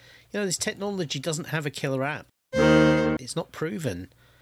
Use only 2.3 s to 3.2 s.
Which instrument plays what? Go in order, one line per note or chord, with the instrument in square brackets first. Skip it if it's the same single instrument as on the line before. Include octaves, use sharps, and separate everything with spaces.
[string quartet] D#2 D#3 C5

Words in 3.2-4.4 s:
It's not proven,